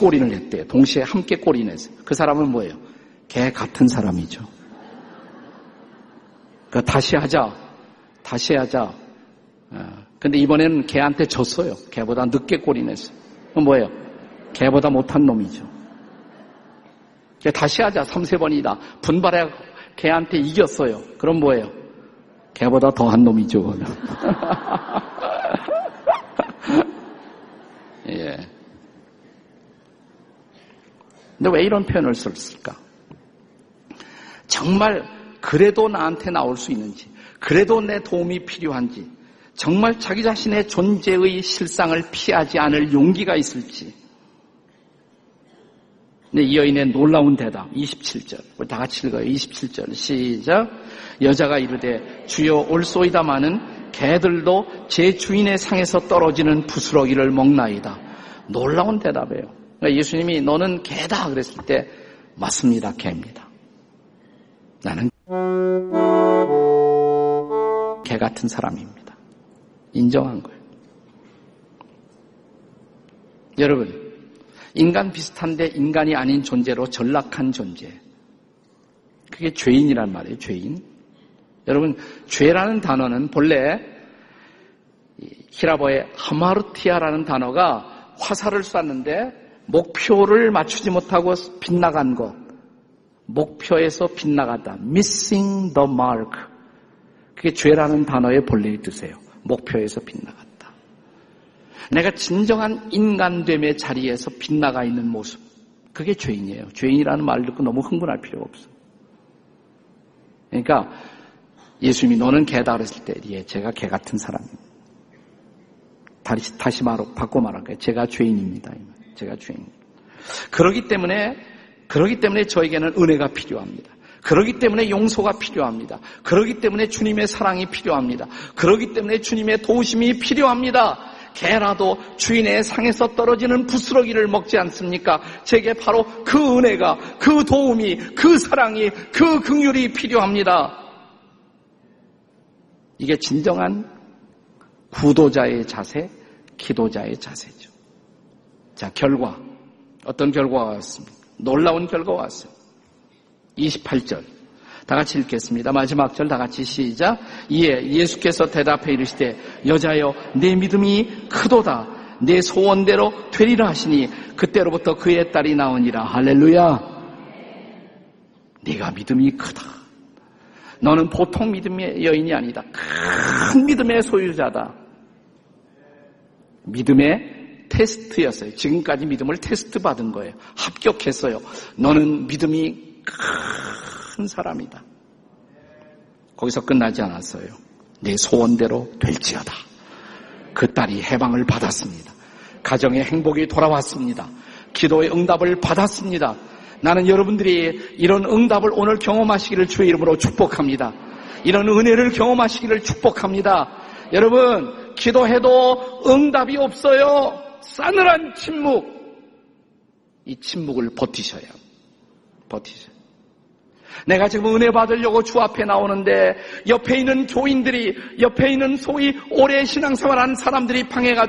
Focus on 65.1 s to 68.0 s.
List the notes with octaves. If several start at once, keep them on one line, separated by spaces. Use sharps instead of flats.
F#3
F#3 A3 E4
D3
A3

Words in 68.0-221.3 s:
개 같은 사람입니다. 인정한 거예요. 여러분, 인간 비슷한데 인간이 아닌 존재로 전락한 존재. 그게 죄인이란 말이에요, 죄인. 여러분, 죄라는 단어는 본래 히라버의 하마르티아라는 단어가 화살을 쐈는데 목표를 맞추지 못하고 빗나간 것. 목표에서 빗나갔다. missing the mark. 그게 죄라는 단어의 본래의 뜻이에요. 목표에서 빗나갔다. 내가 진정한 인간됨의 자리에서 빗나가 있는 모습. 그게 죄인이에요. 죄인이라는 말을 듣고 너무 흥분할 필요가 없어. 그러니까 예수님이 너는 개다 그랬을 때, 예, 제가 개 같은 사람입니다. 다시, 다시 말, 바꿔 말할까요? 제가 죄인입니다. 제가 죄인입니다. 그러기 때문에, 그러기 때문에 저에게는 은혜가 필요합니다. 그러기 때문에 용서가 필요합니다. 그러기 때문에 주님의 사랑이 필요합니다. 그러기 때문에 주님의 도우심이 필요합니다. 개라도 주인의 상에서 떨어지는 부스러기를 먹지 않습니까? 제게 바로 그 은혜가, 그 도움이, 그 사랑이, 그 긍휼이 필요합니다. 이게 진정한 구도자의 자세, 기도자의 자세죠. 자, 결과. 어떤 결과가 왔습니까? 놀라운 결과가 왔어요. 28절. 다 같이 읽겠습니다. 마지막 절다 같이 시작. 이에 예수께서 대답해 이르시되 여자여 내 믿음이 크도다. 내 소원대로 되리라 하시니 그때로부터 그의 딸이 나오니라. 할렐루야. 네가 믿음이 크다. 너는 보통 믿음의 여인이 아니다. 큰 믿음의 소유자다. 믿음의 테스트였어요. 지금까지 믿음을 테스트 받은 거예요. 합격했어요. 너는 믿음이 큰 사람이다. 거기서 끝나지 않았어요. 내 소원대로 될지어다. 그 딸이 해방을 받았습니다. 가정의 행복이 돌아왔습니다. 기도의 응답을 받았습니다. 나는 여러분들이 이런 응답을 오늘 경험하시기를 주의 이름으로 축복합니다. 이런 은혜를 경험하시기를 축복합니다. 여러분, 기도해도 응답이 없어요. 싸늘한 침묵. 이 침묵을 버티셔야. 버티셔야. 내가 지금 은혜 받으려고 주 앞에 나오는데 옆에 있는 교인들이 옆에 있는 소위 오래 신앙생활한 사람들이 방해가